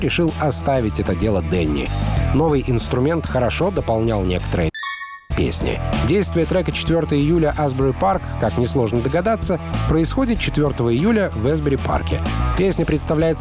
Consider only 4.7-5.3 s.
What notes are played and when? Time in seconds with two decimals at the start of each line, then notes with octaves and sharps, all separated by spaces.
4.74 A6
4.79 A#6
4.83 C#6